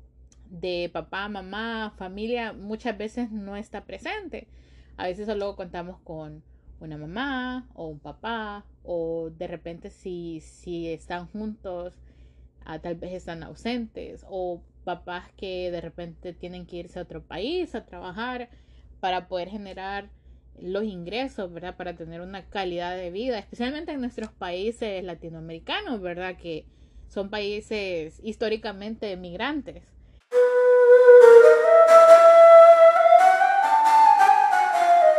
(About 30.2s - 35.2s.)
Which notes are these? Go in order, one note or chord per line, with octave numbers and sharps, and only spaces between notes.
B4
A#4
D#5
E5
E5
E5
F#5
F5
F#5
G5
A5
A5
G#5
G5
G#5
F#5
F5
D#5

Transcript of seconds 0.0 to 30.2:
de papá, mamá, familia, muchas veces no está presente. A veces solo contamos con una mamá o un papá o de repente si, si están juntos, ah, tal vez están ausentes o papás que de repente tienen que irse a otro país a trabajar para poder generar los ingresos, ¿verdad? Para tener una calidad de vida, especialmente en nuestros países latinoamericanos, ¿verdad? Que son países históricamente migrantes.